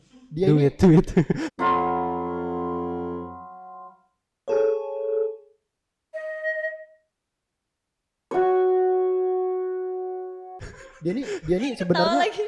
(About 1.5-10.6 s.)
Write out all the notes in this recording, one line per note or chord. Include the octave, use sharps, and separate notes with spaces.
F2 F#3 F4 B5
G#4 A4 C#5
D#5
F#4 C#5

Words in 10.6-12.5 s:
dia ini, dia ini sebenarnya